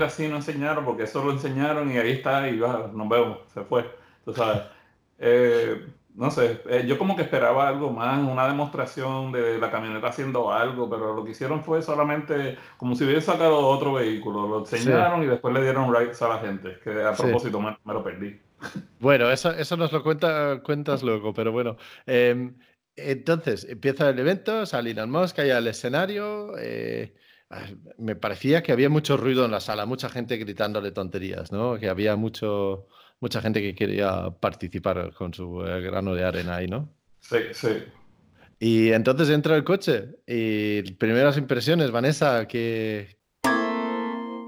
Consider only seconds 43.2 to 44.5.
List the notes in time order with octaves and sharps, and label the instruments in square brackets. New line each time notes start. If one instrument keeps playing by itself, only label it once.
[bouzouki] A3 [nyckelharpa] A#3 C6 [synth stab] C4 E4 [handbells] A#5 D6 G#6